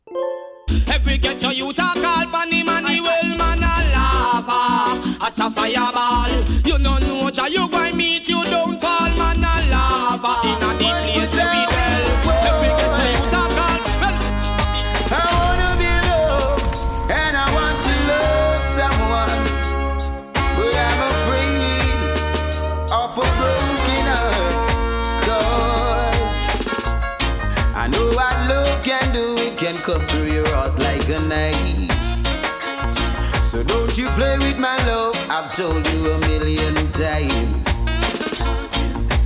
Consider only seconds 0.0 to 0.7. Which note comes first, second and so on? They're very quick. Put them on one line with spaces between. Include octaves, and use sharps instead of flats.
A4 F4 C5 C#5 A5